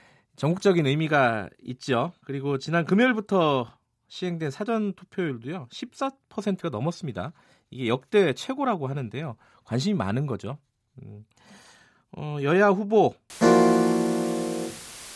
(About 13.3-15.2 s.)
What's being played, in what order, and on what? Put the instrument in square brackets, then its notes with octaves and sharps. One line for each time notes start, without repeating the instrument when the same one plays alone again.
[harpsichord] E3 F3 A#3 D4 F4 F#4